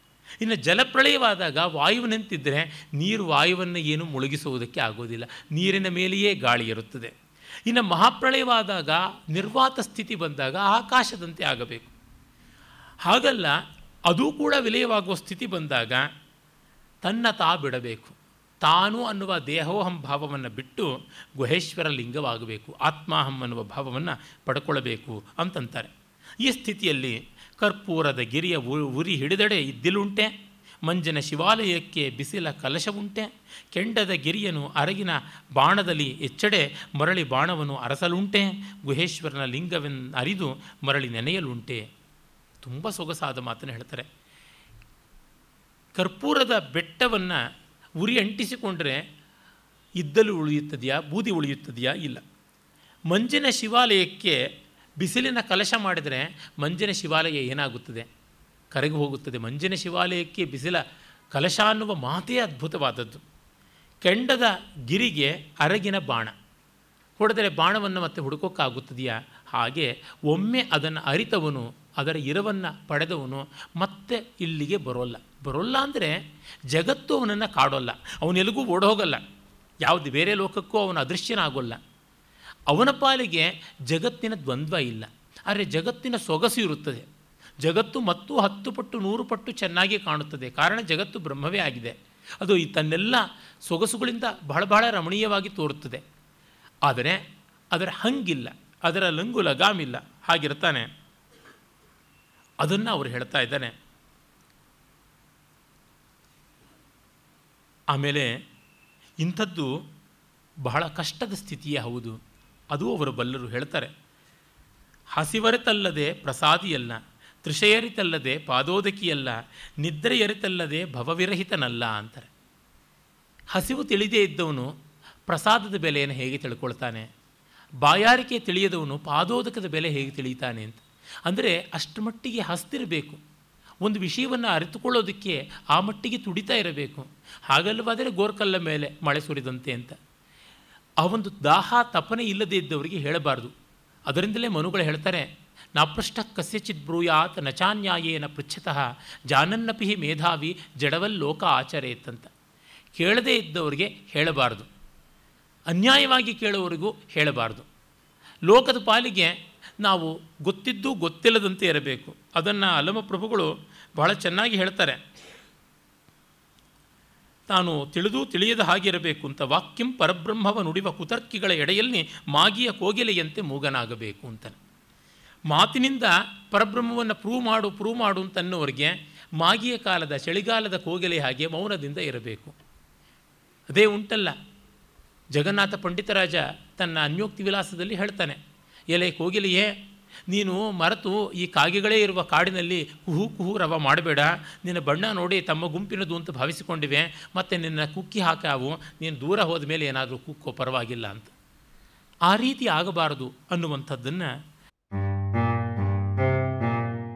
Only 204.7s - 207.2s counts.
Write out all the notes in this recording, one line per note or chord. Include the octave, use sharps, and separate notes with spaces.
G2
A#2
G2
C3
A#2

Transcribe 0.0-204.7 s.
ಇನ್ನು ಜಲಪ್ರಳಯವಾದಾಗ ವಾಯುವಿನಂತಿದ್ದರೆ ನೀರು ವಾಯುವನ್ನು ಏನು ಮುಳುಗಿಸುವುದಕ್ಕೆ ಆಗೋದಿಲ್ಲ. ನೀರಿನ ಮೇಲೆಯೇ ಗಾಳಿ ಇರುತ್ತದೆ. ಇನ್ನು ಮಹಾಪ್ರಳಯವಾದಾಗ, ನಿರ್ವಾತ ಸ್ಥಿತಿ ಬಂದಾಗ ಆಕಾಶದಂತೆ ಆಗಬೇಕು. ಹಾಗಲ್ಲ, ಅದೂ ಕೂಡ ವಿಲಯವಾಗುವ ಸ್ಥಿತಿ ಬಂದಾಗ ತನ್ನ ತಾ ಬಿಡಬೇಕು. ತಾನು ಅನ್ನುವ ದೇಹೋಹಂ ಭಾವವನ್ನು ಬಿಟ್ಟು ಗುಹೇಶ್ವರ ಲಿಂಗವಾಗಬೇಕು, ಆತ್ಮಾಹಂ ಅನ್ನುವ ಭಾವವನ್ನು ಪಡ್ಕೊಳ್ಳಬೇಕು ಅಂತಂತಾರೆ. ಈ ಸ್ಥಿತಿಯಲ್ಲಿ ಕರ್ಪೂರದ ಗಿರಿಯ ಉರಿ ಹಿಡಿದಡೆ ಇದ್ದಿಲುಂಟೆ. ಮಂಜನ ಶಿವಾಲಯಕ್ಕೆ ಬಿಸಿಲ ಕಲಶವುಂಟೆ ಕೆಂಡದ ಗಿರಿಯನು ಅರಗಿನ ಬಾಣದಲ್ಲಿ ಎಚ್ಚಡೆ ಮರಳಿ ಬಾಣವನ್ನು ಅರಸಲುಂಟೆ. ಗುಹೇಶ್ವರನ ಲಿಂಗವೆನ್ ಅರಿದು ಮರಳಿ ನೆನೆಯಲುಂಟೆ. ತುಂಬ ಸೊಗಸಾದ ಮಾತನ್ನು ಹೇಳ್ತಾರೆ. ಕರ್ಪೂರದ ಬೆಟ್ಟವನ್ನು ಉರಿ ಅಂಟಿಸಿಕೊಂಡ್ರೆ ಇದ್ದಲು ಉಳಿಯುತ್ತದೆಯಾ, ಬೂದಿ ಉಳಿಯುತ್ತದೆಯಾ? ಇಲ್ಲ. ಮಂಜಿನ ಶಿವಾಲಯಕ್ಕೆ ಬಿಸಿಲಿನ ಕಲಶ ಮಾಡಿದರೆ ಮಂಜಿನ ಶಿವಾಲಯ ಏನಾಗುತ್ತದೆ? ಕರಗಿ ಹೋಗುತ್ತದೆ ಮಂಜಿನ ಶಿವಾಲಯಕ್ಕೆ ಬಿಸಿಲ ಕಲಶ ಅನ್ನುವ ಮಾತೇ ಅದ್ಭುತವಾದದ್ದು. ಕೆಂಡದ ಗಿರಿಗೆ ಅರಗಿನ ಬಾಣ. ಹೊಡೆದರೆ ಬಾಣವನ್ನು ಮತ್ತೆ ಹುಡುಕೋಕ್ಕಾಗುತ್ತದೆಯಾ? ಹಾಗೆ ಒಮ್ಮೆ ಅದನ್ನು ಅರಿತವನು, ಅದರ ಇರವನ್ನು ಪಡೆದವನು ಮತ್ತೆ ಇಲ್ಲಿಗೆ ಬರೋಲ್ಲ. ಬರೋಲ್ಲ ಅಂದರೆ ಜಗತ್ತು ಅವನನ್ನು ಕಾಡೋಲ್ಲ. ಅವನೆಲ್ಲಿಗೂ ಓಡೋಗಲ್ಲ. ಯಾವುದು ಬೇರೆ ಲೋಕಕ್ಕೂ ಅವನು ಅದೃಶ್ಯನಾಗೋಲ್ಲ. ಅವನ ಪಾಲಿಗೆ ಜಗತ್ತಿನ ದ್ವಂದ್ವ ಇಲ್ಲ. ಆದರೆ ಜಗತ್ತಿನ ಸೊಗಸು ಇರುತ್ತದೆ. ಜಗತ್ತು ಮತ್ತು ಹತ್ತು ಪಟ್ಟು, ನೂರು ಪಟ್ಟು ಚೆನ್ನಾಗಿ ಕಾಣುತ್ತದೆ. ಕಾರಣ ಜಗತ್ತು ಬ್ರಹ್ಮವೇ ಆಗಿದೆ. ಅದು ಈ ತನ್ನೆಲ್ಲ ಸೊಗಸುಗಳಿಂದ ಬಹಳ ಬಹಳ ರಮಣೀಯವಾಗಿ ತೋರುತ್ತದೆ. ಆದರೆ ಅದರ ಹಂಗಿಲ್ಲ, ಅದರ ಲಂಗು ಲಗಾಮಿಲ್ಲ, ಹಾಗಿರ್ತಾನೆ. ಅದನ್ನು ಅವರು ಹೇಳ್ತಾ ಇದ್ದಾನೆ. ಆಮೇಲೆ ಇಂಥದ್ದು ಬಹಳ ಕಷ್ಟದ ಸ್ಥಿತಿಯೇ ಹೌದು. ಅದು ಅವರು ಬಲ್ಲರು ಹೇಳ್ತಾರೆ. ಹಸಿವರೆತಲ್ಲದೆ ಪ್ರಸಾದಿಯಲ್ಲ. ತೃಷೆಯರಿತಲ್ಲದೆ, ಪಾದೋದಕಿಯಲ್ಲ, ನಿದ್ರೆಯರಿತಲ್ಲದೆ ಭವವಿರಹಿತನಲ್ಲ ಅಂತಾರೆ. ಹಸಿವು ತಿಳಿದೇ ಇದ್ದವನು ಪ್ರಸಾದದ ಬೆಲೆಯನ್ನು ಹೇಗೆ ತಿಳ್ಕೊಳ್ತಾನೆ? ಬಾಯಾರಿಕೆ ತಿಳಿಯದವನು ಪಾದೋದಕದ ಬೆಲೆ ಹೇಗೆ ತಿಳಿತಾನೆ ಅಂತ. ಅಂದರೆ ಅಷ್ಟು ಮಟ್ಟಿಗೆ ಹಸ್ತಿರಬೇಕು. ಒಂದು ವಿಷಯವನ್ನು ಅರಿತುಕೊಳ್ಳೋದಕ್ಕೆ ಆ ಮಟ್ಟಿಗೆ ತುಡಿತಾ ಇರಬೇಕು. ಹಾಗಲ್ಲವಾದರೆ ಗೋರ್ಕಲ್ಲ ಮೇಲೆ ಮಳೆ ಸುರಿದಂತೆ ಅಂತ. ಆ ಒಂದು ದಾಹ ತಪನೆ ಇಲ್ಲದೇ ಇದ್ದವರಿಗೆ ಹೇಳಬಾರ್ದು. ಅದರಿಂದಲೇ ಮನುಗಳು ಹೇಳ್ತಾರೆ ನಾಪೃಷ್ಟ ಕಸ್ಯಚಿತ್ ಬ್ರೂಯಾತ್ ನಚಾನ್ಯಾಯೇನ ಪೃಚ್ಛತಃ ಜಾನನ್ನಪಿ ಮೇಧಾವಿ ಜಡವಲ್ಲೋಕ ಆಚರೇತ್ ಅಂತ ಕೇಳದೇ ಇದ್ದವರಿಗೆ ಹೇಳಬಾರ್ದು. ಅನ್ಯಾಯವಾಗಿ ಕೇಳುವವರಿಗೂ ಹೇಳಬಾರ್ದು. ಲೋಕದ ಪಾಲಿಗೆ ನಾವು ಗೊತ್ತಿದ್ದು ಗೊತ್ತಿಲ್ಲದಂತೆ ಇರಬೇಕು. ಅದನ್ನು ಅಲಮ ಪ್ರಭುಗಳು ಬಹಳ ಚೆನ್ನಾಗಿ ಹೇಳ್ತಾರೆ. ತಾನು ತಿಳಿದು ತಿಳಿಯದ ಹಾಗಿರಬೇಕು ಅಂತ ವಾಕ್ಯಂ ಪರಬ್ರಹ್ಮವ ನುಡಿವ ಕುತರ್ಕಿಗಳ ಎಡೆಯಲ್ಲಿ ಮಾಗಿಯ ಕೋಗಿಲೆಯಂತೆ ಮೂಗನಾಗಬೇಕು ಅಂತಾನೆ ಮಾತಿನಿಂದ ಪರಬ್ರಹ್ಮವನ್ನು ಪ್ರೂವ್ ಮಾಡು ಪ್ರೂವ್ ಮಾಡು ಅಂತನ್ನೋರಿಗೆ ಮಾಗಿಯ ಕಾಲದ, ಚಳಿಗಾಲದ ಕೋಗಿಲೆ ಹಾಗೆ ಮೌನದಿಂದ ಇರಬೇಕು. ಅದೇ ಉಂಟಲ್ಲ. ಜಗನ್ನಾಥ ಪಂಡಿತರಾಜ ತನ್ನ ಅನ್ಯೋಕ್ತಿ ವಿಲಾಸದಲ್ಲಿ ಹೇಳ್ತಾನೆ, ಎಲೆ ಕೋಗಿಲೆಯೇ, ನೀನು ಮರೆತು ಈ ಕಾಗೆಗಳೇ ಇರುವ ಕಾಡಿನಲ್ಲಿ ಕುಹು ಕುಹು ರವ ಮಾಡಬೇಡ. ನಿನ್ನ ಬಣ್ಣ ನೋಡಿ ತಮ್ಮ ಗುಂಪಿನದು ಅಂತ ಭಾವಿಸಿಕೊಂಡಿವೆ. ಮತ್ತು ನಿನ್ನ ಕುಕ್ಕಿ ಹಾಕಾವು, ನೀನು ದೂರ ಹೋದ ಮೇಲೆ ಏನಾದರೂ ಕುಕ್ಕೋ ಪರವಾಗಿಲ್ಲ ಅಂತ. ಆ ರೀತಿ ಆಗಬಾರದು ಅನ್ನುವಂಥದ್ದನ್ನು